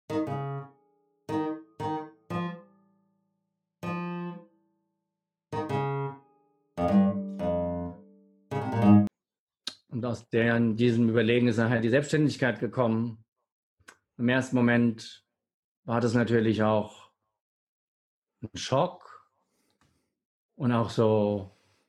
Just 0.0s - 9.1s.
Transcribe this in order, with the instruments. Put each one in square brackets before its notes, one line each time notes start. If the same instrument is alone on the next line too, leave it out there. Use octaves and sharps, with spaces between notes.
[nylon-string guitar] D#3
C#3
D#3
D#3
F3
F3
D#3
C#3
F2
G2
F2
C#3
C3
A#2
G#2